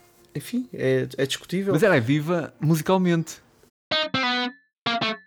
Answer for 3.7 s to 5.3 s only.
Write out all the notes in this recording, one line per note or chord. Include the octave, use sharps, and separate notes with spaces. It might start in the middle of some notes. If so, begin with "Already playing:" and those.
D#4
C4
B3
A#3
A3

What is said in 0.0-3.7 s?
enfim, é, é discutível. Mas ela é diva musicalmente,